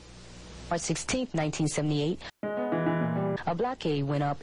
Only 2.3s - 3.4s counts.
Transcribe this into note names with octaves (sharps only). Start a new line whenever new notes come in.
G#3
B3
E3
E3
A#2
G3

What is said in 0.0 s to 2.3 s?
March 16, 1978,